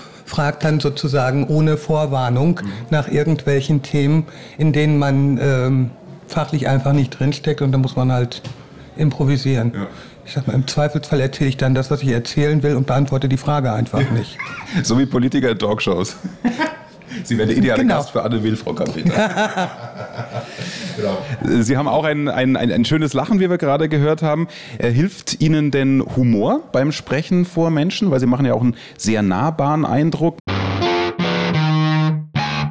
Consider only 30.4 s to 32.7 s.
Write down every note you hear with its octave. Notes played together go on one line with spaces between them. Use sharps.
G2 C#4
F4 A4
F3 B3
D#3
D2 G#5